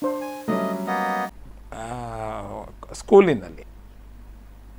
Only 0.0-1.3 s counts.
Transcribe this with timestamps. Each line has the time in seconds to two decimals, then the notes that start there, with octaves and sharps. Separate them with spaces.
0.02 D4 C5
0.21 G#5
0.48 F#3 G3 A3 C#4 D#5
0.87 A#3 B3 D#5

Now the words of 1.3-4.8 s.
ಸ್ಕೂಲಿನಲ್ಲಿ.